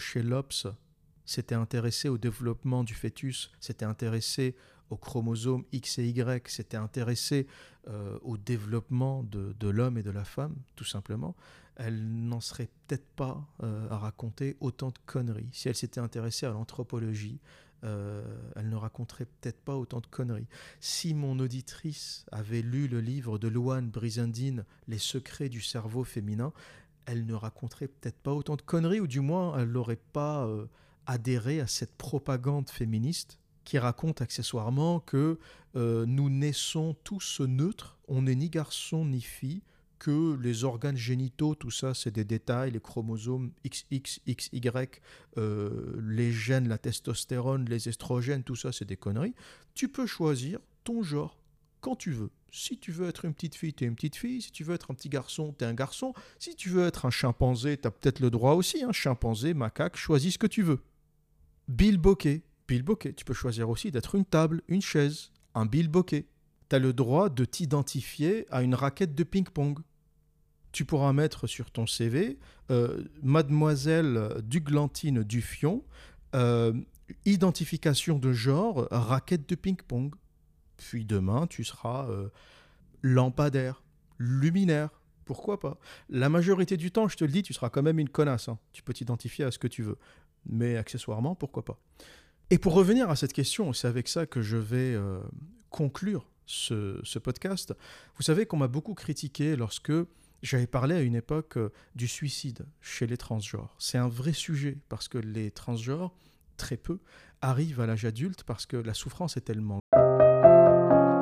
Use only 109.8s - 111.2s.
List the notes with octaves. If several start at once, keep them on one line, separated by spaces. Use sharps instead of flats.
E5
C3 D#5
D#5
F3 E5
D#5
C#4 D#5